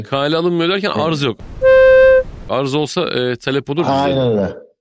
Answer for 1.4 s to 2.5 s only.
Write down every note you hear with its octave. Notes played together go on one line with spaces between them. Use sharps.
C5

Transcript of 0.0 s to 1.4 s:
Kale alınmıyor derken evet. arz yok.